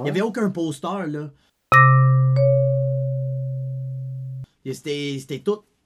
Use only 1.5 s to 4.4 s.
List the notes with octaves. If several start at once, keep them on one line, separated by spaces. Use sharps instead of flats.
C3 D6 A#6
C#5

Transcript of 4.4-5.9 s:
C'était c'était tout